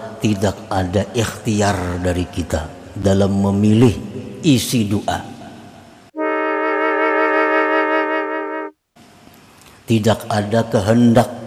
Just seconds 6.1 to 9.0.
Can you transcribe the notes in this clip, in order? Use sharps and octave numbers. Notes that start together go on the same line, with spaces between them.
D#4 G4 A4 C#5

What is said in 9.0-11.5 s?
Tidak ada kehendak